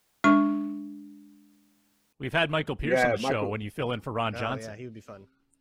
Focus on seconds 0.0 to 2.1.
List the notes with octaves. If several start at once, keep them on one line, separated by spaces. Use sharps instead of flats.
G#3 D4 C#6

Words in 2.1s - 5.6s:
We've had Michael Pierce yeah, on the Michael... show when you fill in for Ron oh, Johnson. yeah, he would be fun.